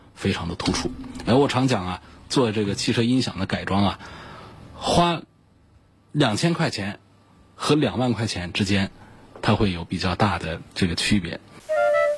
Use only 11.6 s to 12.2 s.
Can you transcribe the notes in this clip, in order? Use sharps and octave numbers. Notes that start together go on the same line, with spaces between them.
D#5
D5 F5
E5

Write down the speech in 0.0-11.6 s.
非常的突出。哎，我常讲啊，做这个汽车音响的改装啊，花两千块钱和两万块钱之间，它会有比较大的这个区别。